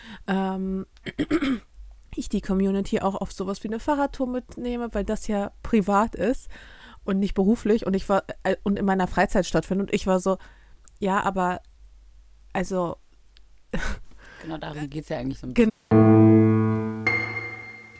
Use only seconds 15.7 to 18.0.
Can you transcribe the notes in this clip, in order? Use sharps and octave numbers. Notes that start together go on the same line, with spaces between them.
A2
C7